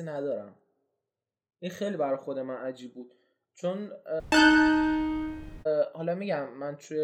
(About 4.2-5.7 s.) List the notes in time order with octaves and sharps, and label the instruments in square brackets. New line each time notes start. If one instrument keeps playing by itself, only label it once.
[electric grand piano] D#4 [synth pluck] A5 F#6 G6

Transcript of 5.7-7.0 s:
حالا میگم من